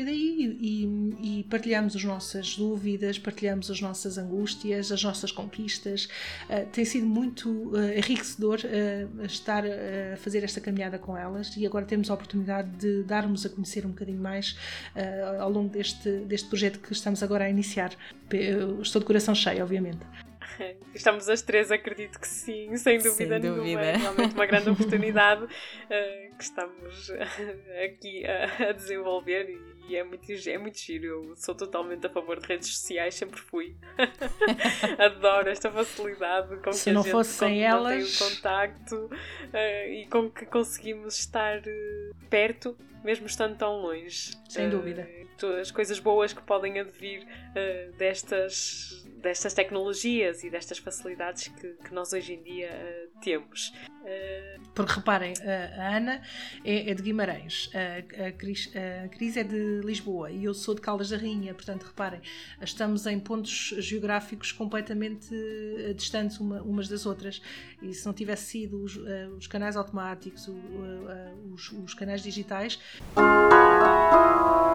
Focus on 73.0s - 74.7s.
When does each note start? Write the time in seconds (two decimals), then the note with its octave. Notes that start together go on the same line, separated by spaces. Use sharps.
73.17 G#3 C#4 F4
73.51 F3 F#4 B4 C#5
73.81 E5 F#5
74.11 E4 F4 D#5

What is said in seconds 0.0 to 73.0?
daí e, e partilhamos as nossas dúvidas, partilhamos as nossas angústias, as nossas conquistas. Uh, tem sido muito uh, enriquecedor estar a fazer esta caminhada com elas elas e agora temos a oportunidade de darmos a conhecer um bocadinho mais uh, ao longo deste, deste projeto que estamos agora a iniciar. estou de coração cheio, obviamente. Estamos as três, acredito que sim, sem dúvida sem nenhuma. Dúvida. É realmente uma grande oportunidade uh, que estamos aqui a, a desenvolver e e é muito, é muito giro. Eu sou totalmente a favor de redes sociais, sempre fui. Adoro esta facilidade com Se que a gente elas... o contacto uh, e com que conseguimos estar uh, perto, mesmo estando tão longe. Sem uh, dúvida. As coisas boas que podem advir destas destas tecnologias e destas facilidades que, que nós hoje em dia uh, temos. Porque reparem, a Ana é, é de Guimarães, a, a, Cris, a Cris é de Lisboa e eu sou de Caldas da Rainha, portanto, reparem, estamos em pontos geográficos completamente distantes uma, umas das outras e se não tivesse sido os, os canais automáticos, os, os, canais digitais,